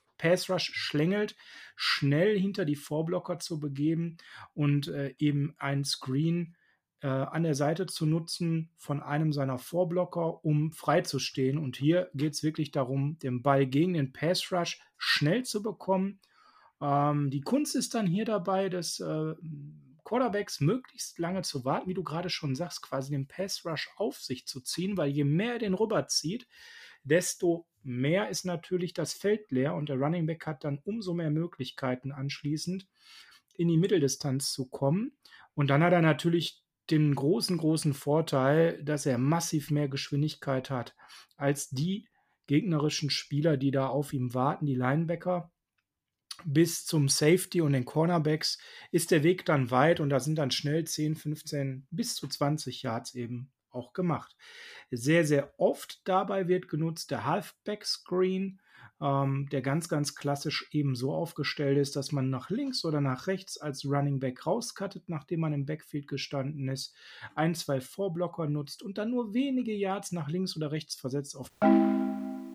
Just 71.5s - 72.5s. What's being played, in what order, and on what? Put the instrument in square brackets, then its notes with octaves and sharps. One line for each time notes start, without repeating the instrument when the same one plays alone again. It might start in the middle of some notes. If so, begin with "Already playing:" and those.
[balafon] G#3 C4 E4